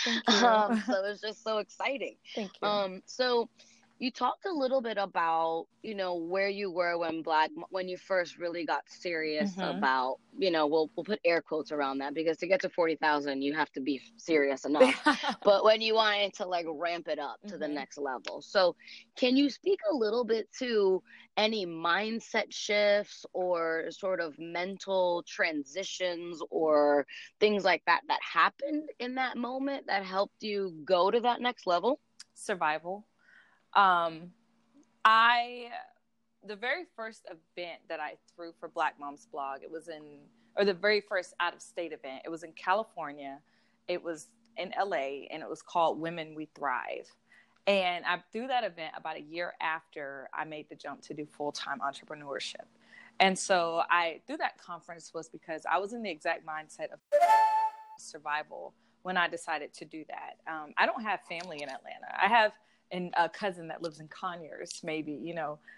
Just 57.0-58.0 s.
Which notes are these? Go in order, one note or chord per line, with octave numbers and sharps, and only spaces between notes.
D5
F5
A5